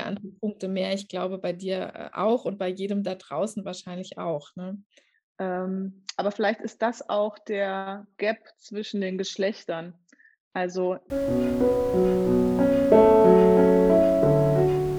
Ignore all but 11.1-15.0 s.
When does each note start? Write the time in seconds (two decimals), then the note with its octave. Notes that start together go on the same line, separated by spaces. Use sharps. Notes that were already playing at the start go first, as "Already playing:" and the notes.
Already playing: C#4
11.28 B2
11.60 B3
11.93 F#3
12.26 B2
12.59 C#4
12.92 A3
13.24 F#3
13.57 C#4
13.90 E4
14.23 D3
14.55 F#4